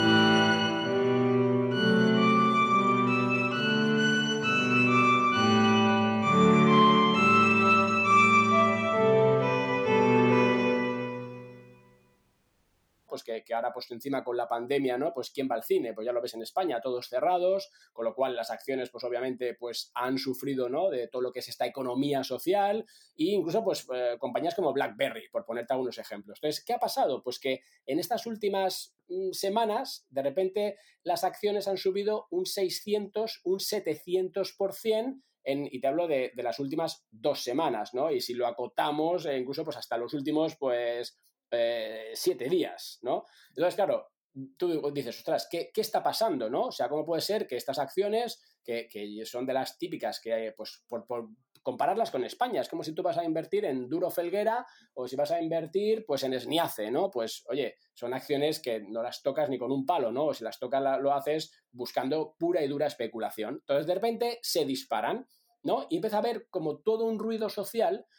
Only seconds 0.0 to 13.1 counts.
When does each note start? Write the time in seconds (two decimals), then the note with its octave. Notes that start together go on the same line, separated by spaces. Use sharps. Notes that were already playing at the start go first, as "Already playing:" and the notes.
Already playing: A2 E3 G3 F#6
0.82 B2 G3
1.73 C3 F#3 A3 F#6
2.18 D6
2.63 B2 G3
3.08 E6
3.53 D3 A3 F#6
3.98 F#6
4.44 B2 G3 E6
4.88 D6
5.33 A2 G3 F#6
6.24 D3 F#3 A3 D6
6.69 C6
7.14 A2 G3 E6
7.59 E6
8.04 A2 G3 D6
8.50 E5
8.94 C3 G3 A4
9.40 B4
9.85 B2 G3 A4
10.30 B4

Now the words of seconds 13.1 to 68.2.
Pues que, que, ahora pues encima con la pandemia, ¿no? Pues ¿quién va al cine? Pues ya lo ves en España, todos cerrados, con lo cual las acciones pues obviamente pues han sufrido, ¿no? De todo lo que es economía social e incluso pues eh, compañías como BlackBerry, por ponerte algunos ejemplos. Entonces, ¿qué ha pasado? Pues que en estas últimas mm, semanas, de repente, las acciones han subido un 600, un 700%, en, y te hablo de, las últimas dos semanas, ¿no? Y si lo acotamos, eh, incluso pues hasta los últimos, pues, eh, siete días, ¿no? Entonces, claro, tú dices, ostras, ¿qué, ¿qué, está pasando, no? O sea, ¿cómo puede ser que estas acciones, que, que son de las típicas que, pues, por, por, compararlas con España, es como si tú vas a invertir en Duro Felguera o si vas a invertir, pues, en Esniace, ¿no? Pues, oye, son acciones que no las tocas ni con un palo, ¿no? O si las tocas, lo haces buscando pura y dura especulación. Entonces, de repente, se disparan. ¿no? Y empieza a haber como todo un ruido social,